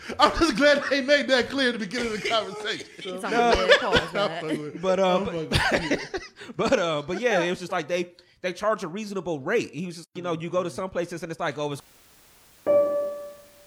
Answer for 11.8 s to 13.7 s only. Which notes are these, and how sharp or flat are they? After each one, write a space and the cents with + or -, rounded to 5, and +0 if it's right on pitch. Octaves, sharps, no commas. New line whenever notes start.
D5 -25